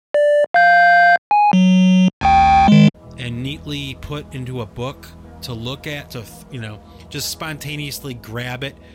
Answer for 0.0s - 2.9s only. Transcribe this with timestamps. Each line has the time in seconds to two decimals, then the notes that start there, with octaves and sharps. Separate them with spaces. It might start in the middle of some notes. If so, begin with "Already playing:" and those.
0.14 D5
0.54 F5 G6
1.31 G#5
1.53 F#3
2.21 G#1 D2 G5
2.68 D#3 G#3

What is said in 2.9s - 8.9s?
and neatly put into a book to look at to you know just spontaneously grab it